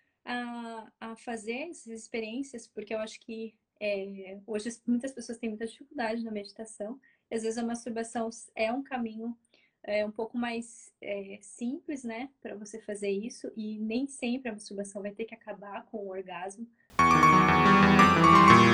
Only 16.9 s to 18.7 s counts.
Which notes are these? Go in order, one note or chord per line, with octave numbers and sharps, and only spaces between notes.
E2 C#6
D#3 D6
C#6
F#3
E2
G3
E2
F2 D6
E3
C#6
G3 C6
A#2 C#6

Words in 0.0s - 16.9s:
a, a fazer essas experiências, porque eu acho que é, hoje muitas pessoas têm muita dificuldade na meditação. Às vezes a masturbação é um caminho é um pouco mais é, simples, né, para você fazer isso e nem sempre a masturbação vai ter que acabar com o orgasmo.